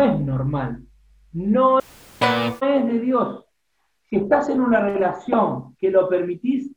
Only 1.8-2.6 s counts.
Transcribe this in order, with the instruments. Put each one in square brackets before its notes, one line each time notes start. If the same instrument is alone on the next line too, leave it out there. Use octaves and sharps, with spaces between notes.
[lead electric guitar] A#2 [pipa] B3 D5 F#5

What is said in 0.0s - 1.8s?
es normal, no